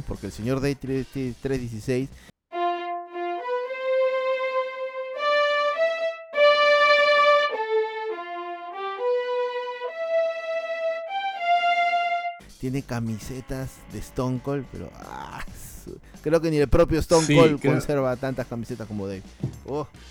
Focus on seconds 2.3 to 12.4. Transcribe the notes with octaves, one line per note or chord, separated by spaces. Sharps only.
F4
F4
B4
C5
D5
E5
D5
A4
F4
G4
B4
E5
G5
F5